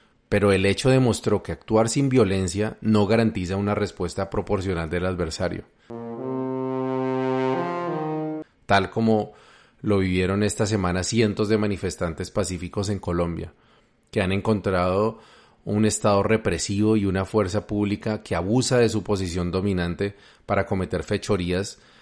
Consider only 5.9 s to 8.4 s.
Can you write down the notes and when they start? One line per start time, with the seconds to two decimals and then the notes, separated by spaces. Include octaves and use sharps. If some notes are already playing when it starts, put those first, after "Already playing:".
Already playing: A#2
6.17 C3
7.55 F3
7.88 D#3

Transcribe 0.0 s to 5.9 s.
pero el hecho demostró que actuar sin violencia no garantiza una respuesta proporcional del adversario,